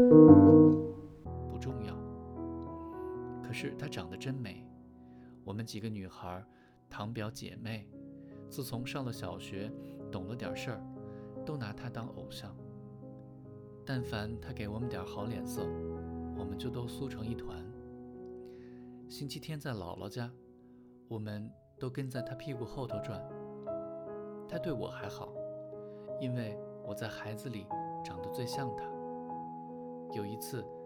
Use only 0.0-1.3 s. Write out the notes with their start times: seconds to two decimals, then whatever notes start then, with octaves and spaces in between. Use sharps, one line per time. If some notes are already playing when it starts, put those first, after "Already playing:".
Already playing: B3
0.11 D#3
0.28 G2
0.47 D#3